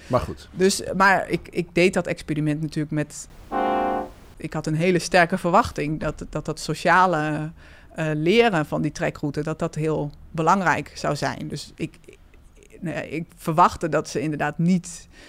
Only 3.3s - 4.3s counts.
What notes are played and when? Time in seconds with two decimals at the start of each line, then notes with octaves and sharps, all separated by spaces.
3.52 G#3 A#3 C4 D4 F4 F#4